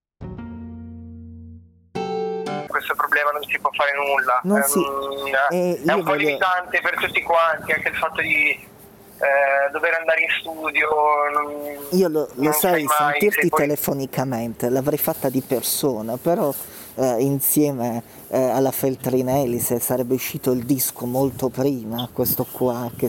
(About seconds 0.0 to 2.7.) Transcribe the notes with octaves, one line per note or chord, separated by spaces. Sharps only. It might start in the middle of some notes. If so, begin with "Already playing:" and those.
A#1 D#2 F#3
F2 A#3
F#3 G4 A4
D3 G3